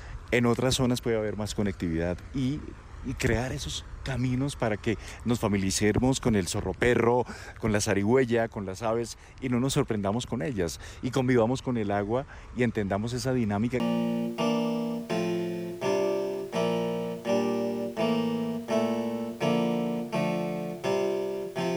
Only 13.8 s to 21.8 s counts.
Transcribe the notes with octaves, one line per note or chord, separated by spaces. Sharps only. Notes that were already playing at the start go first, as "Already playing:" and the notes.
Already playing: A#2 F3 A#3
E3 A#3 D4
A2 F3 C4 F4
C3 G3 D4 F4
A#2 F3 A#3 E4
A#2 G3 D4
A2 E3 A#3
A#2 A3 E4
D3 F3 A#3 E4
D3 F3 A3
C3 G3 C4 F4
C3 F3 C4 F4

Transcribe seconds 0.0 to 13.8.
en otras zonas puede haber más conectividad y, crear esos caminos para que nos familiaricemos con el zorro perro, con la zarigüeya, con las aves y no nos sorprendamos con ellas y convivamos con el agua y entendamos esa dinámica.